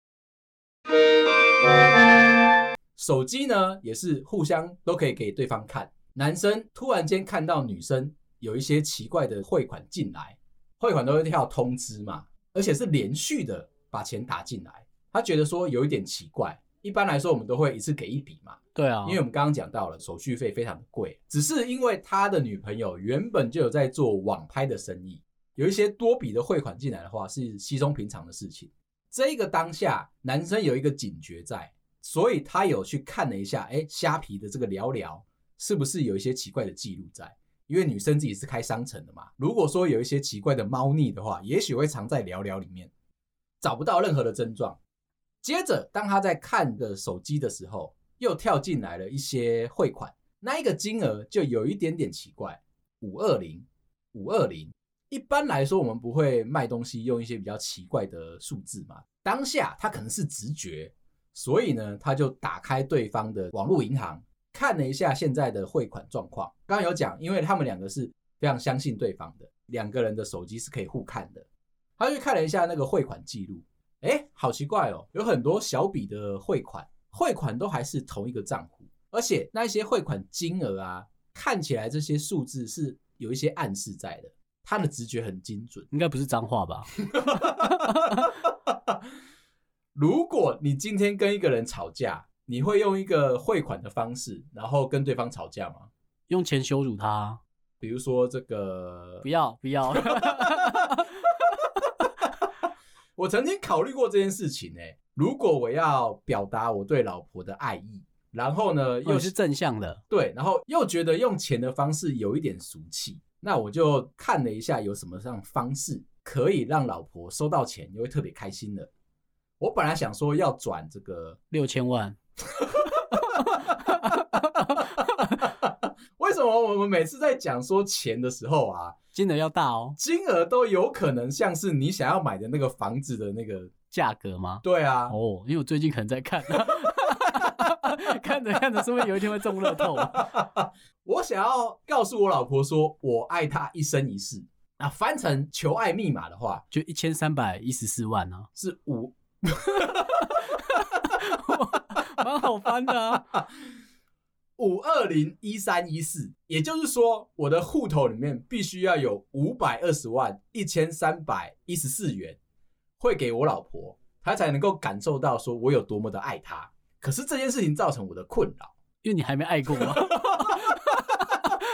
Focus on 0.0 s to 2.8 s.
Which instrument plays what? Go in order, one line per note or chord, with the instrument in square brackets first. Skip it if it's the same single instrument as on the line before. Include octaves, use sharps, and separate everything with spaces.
[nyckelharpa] D#4 A#4
C5 D6
[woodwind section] B2 D3 C4
A#3 A5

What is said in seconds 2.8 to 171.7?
手机呢也是互相都可以给对方看。男生突然间看到女生有一些奇怪的汇款进来，汇款都会跳通知嘛。而且是连续的把钱打进来，他觉得说有一点奇怪。一般来说，我们都会一次给一笔嘛。对啊，因为我们刚刚讲到了手续费非常的贵。只是因为他的女朋友原本就有在做网拍的生意，有一些多笔的汇款进来的话是稀松平常的事情。这个当下，男生有一个警觉在，所以他有去看了一下，哎，虾皮的这个聊聊是不是有一些奇怪的记录在？因为女生自己是开商城的嘛，如果说有一些奇怪的猫腻的话，也许会藏在聊聊里面，找不到任何的症状。接着，当他在看个手机的时候，又跳进来了一些汇款，那一个金额就有一点点奇怪，五二零五二零。一般来说，我们不会卖东西用一些比较奇怪的数字嘛。当下他可能是直觉，所以呢，他就打开对方的网络银行，看了一下现在的汇款状况。刚刚有讲，因为他们两个是非常相信对方的，两个人的手机是可以互看的。他就看了一下那个汇款记录，诶，好奇怪哦，有很多小笔的汇款，汇款都还是同一个账户，而且那些汇款金额啊，看起来这些数字是有一些暗示在的。他的直觉很精准，应该不是脏话吧？如果你今天跟一个人吵架，你会用一个汇款的方式，然后跟对方吵架吗？用钱羞辱他，比如说这个，不要不要。我曾经考虑过这件事情，欸，如果我要表达我对老婆的爱意，然后呢又是正向的，对，然后又觉得用钱的方式有一点俗气。那我就看了一下有什么样方式可以让老婆收到钱又会特别开心的。我本来想说要转这个六千万，为什么我们每次在讲说钱的时候啊，金额要大哦，金额都有可能像是你想要买的那个房子的那个价格吗？对啊，哦，因为我最近可能在看。看着看着，说不定有一天会中乐透。我想要告诉我老婆说，我爱她一生一世。那翻成求爱密码的话，就一千三百一十四万呢、啊，是五，蛮好翻的啊。五二零一三一四，也就是说，我的户头里面必须要有五百二十万一千三百一十四元汇给我老婆，她才能够感受到说我有多么的爱她。可是这件事情造成我的困扰，因为你还没爱过吗？